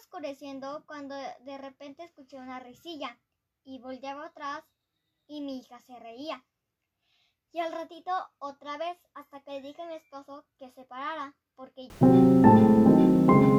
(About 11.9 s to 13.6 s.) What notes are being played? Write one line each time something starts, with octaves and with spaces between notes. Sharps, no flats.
C3 F#3 C4
A2 G#3 C4 A5
D#3 F#3 C4
C#3 G#3 C4 C6